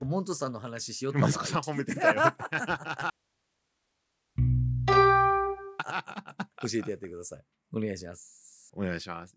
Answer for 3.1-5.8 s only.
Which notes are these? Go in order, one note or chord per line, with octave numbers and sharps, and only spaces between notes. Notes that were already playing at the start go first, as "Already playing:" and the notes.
B1
G4 G5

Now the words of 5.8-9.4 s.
教えてやってください。お願いします。お願いします。